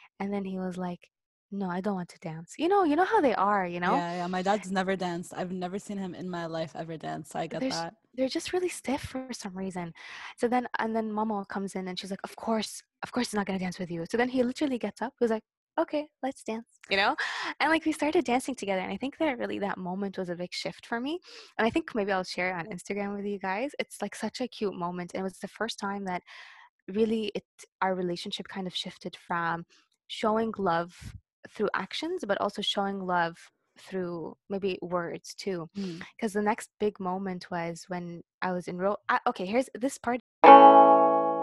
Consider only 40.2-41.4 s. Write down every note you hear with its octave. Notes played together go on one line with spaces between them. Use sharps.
E3 A3 C#4